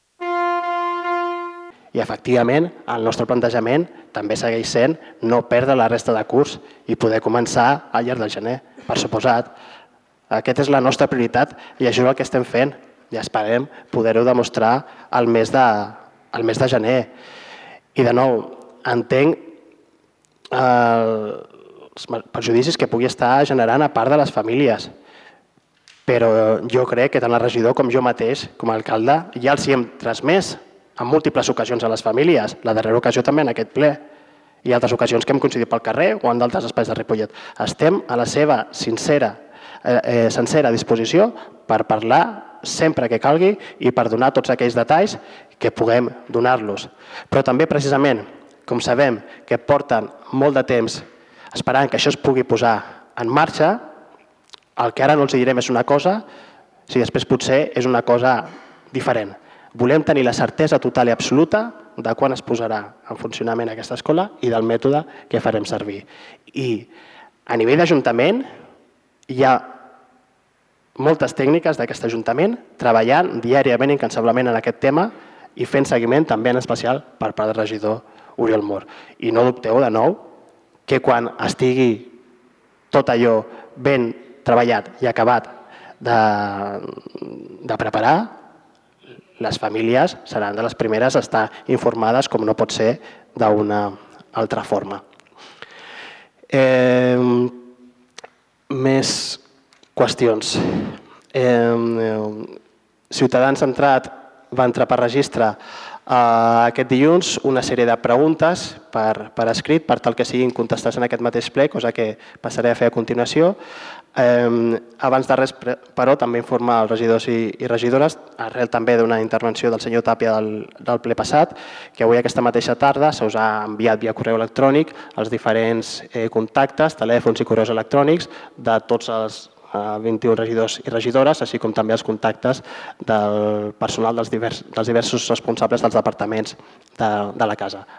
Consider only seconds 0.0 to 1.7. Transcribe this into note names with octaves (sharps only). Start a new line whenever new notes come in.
F4
F4
F4